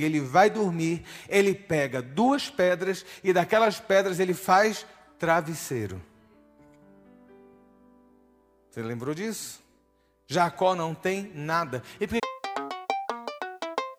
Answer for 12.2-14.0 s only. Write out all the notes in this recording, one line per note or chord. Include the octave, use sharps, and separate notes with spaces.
C5
G4
C#3
F#4
G5
A#3
D5
F#4
E4
C5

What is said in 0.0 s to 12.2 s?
ele vai dormir, ele pega duas pedras e daquelas pedras ele faz travesseiro. Você lembrou disso? Jacó não tem nada. E por